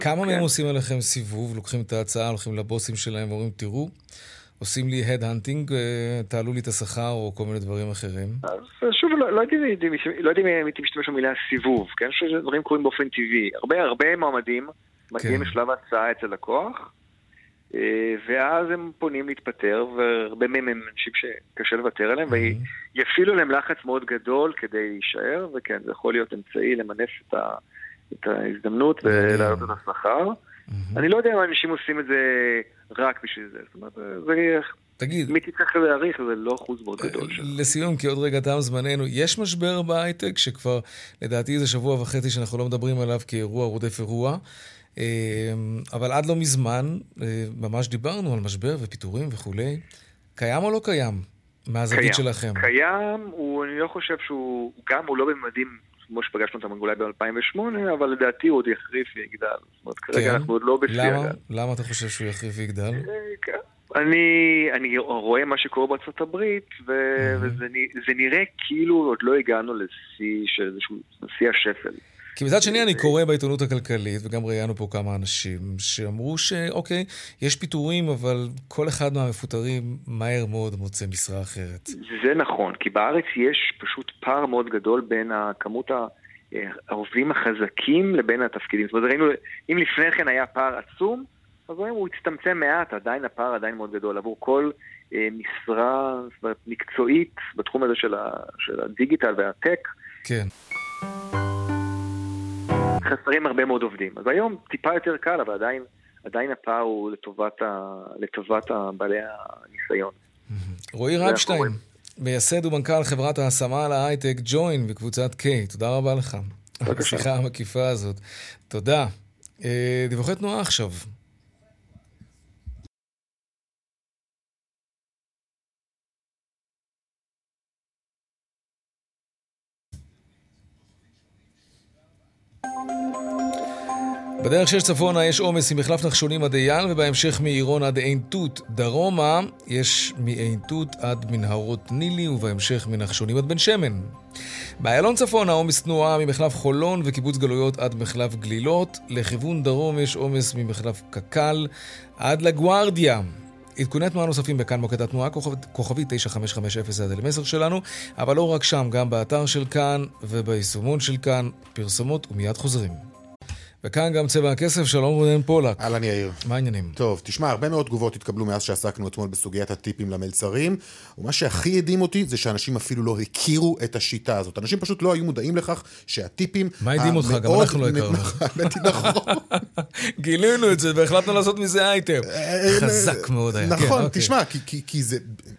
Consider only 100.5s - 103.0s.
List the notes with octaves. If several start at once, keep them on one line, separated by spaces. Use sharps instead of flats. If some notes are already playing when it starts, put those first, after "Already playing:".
D6 C#7
G3
G2 C6 F#6
D4
E2 G2 C3 G#3 B3